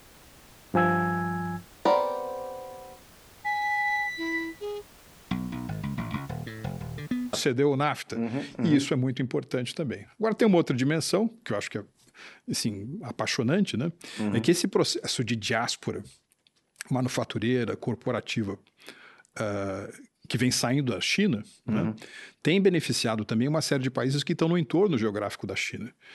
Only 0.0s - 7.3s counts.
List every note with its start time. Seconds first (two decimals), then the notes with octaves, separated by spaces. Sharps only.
0.74 G2 F3 G#5 E6 G#6
1.85 B3 C4 G4 A#4 D5
3.45 G#5 B6
4.18 E4
4.61 G#4
5.31 B1
5.52 B1
5.69 G#1
5.83 C#2
5.98 A1
6.14 C#2
6.29 D#1
6.46 A2
6.64 F1
6.81 D#1
6.98 D3
7.11 B3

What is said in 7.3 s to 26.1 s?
sucedeu o NAFTA. Uhum, uhum. E isso é muito importante também. Agora, tem uma outra dimensão, que eu acho que é assim, apaixonante, né? Uhum. É que esse processo de diáspora manufatureira, corporativa, uh, que vem saindo da China, né, uhum. né, tem beneficiado também uma série de países que estão no entorno geográfico da China.